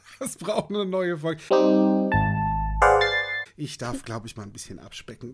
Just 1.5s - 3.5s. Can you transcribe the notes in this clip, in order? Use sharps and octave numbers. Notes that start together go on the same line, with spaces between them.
G3 C4 D#4 G4
G#1 A5
G#4 B4 C5 D5 F5 F#5
A6 C7